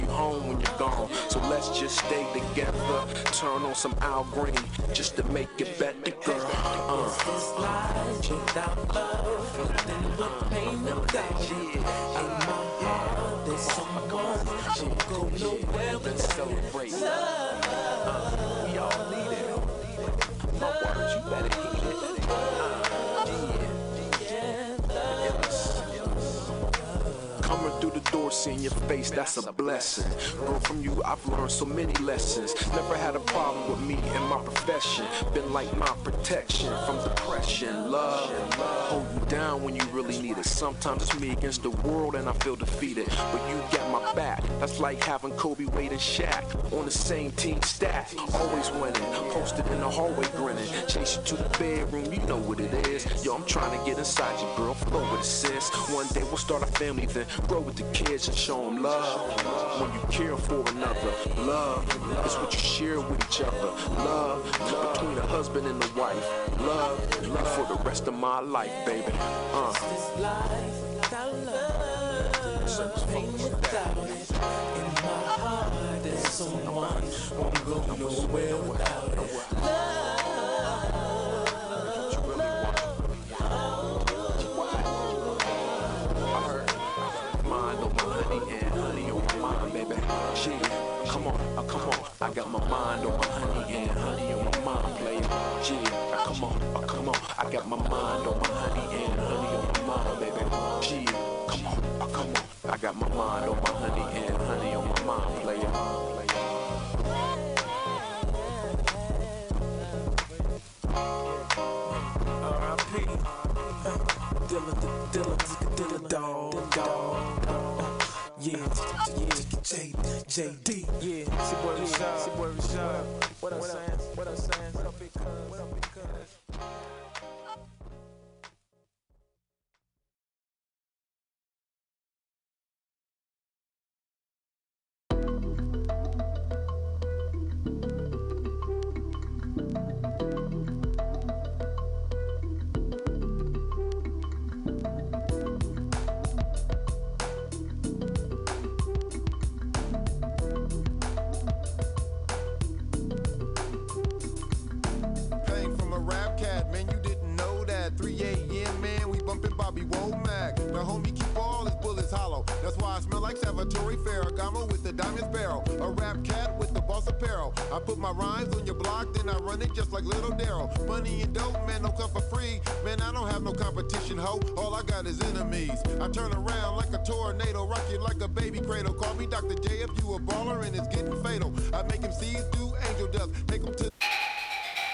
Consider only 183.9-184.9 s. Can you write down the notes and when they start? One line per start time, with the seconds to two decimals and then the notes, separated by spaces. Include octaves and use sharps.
184.01 G#5
184.11 G5
184.20 G#5
184.38 G#5
184.50 G5
184.62 F5
184.75 G5